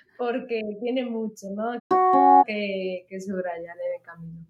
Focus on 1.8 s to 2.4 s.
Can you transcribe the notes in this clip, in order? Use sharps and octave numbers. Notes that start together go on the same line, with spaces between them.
F#4
C#4